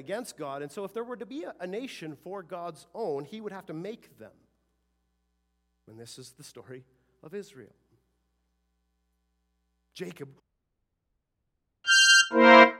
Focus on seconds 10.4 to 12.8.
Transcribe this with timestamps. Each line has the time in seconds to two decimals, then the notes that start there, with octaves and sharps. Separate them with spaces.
11.87 F6 G6
12.33 A#3 E4 A#4 C5